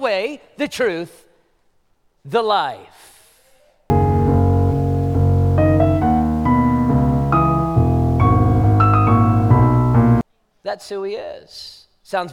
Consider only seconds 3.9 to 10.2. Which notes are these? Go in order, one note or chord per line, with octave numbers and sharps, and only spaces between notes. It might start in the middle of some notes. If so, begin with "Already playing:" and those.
Already playing: F#1 D#2 G#4
F#1
F#1
F#1
D#3 D#5
E5
D#2 F#5
B2 B5
C#2
E3 D#6
E1
G#1 C#6
G#1
E6
D#6
A#2 C#6
B1 B5
A#2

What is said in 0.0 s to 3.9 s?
way, the truth, the life.